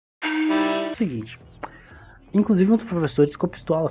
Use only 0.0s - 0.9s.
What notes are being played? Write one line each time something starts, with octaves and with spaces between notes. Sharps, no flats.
D#4
G3 E4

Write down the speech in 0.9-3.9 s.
o seguinte. Inclusive um dos professores ficou pistola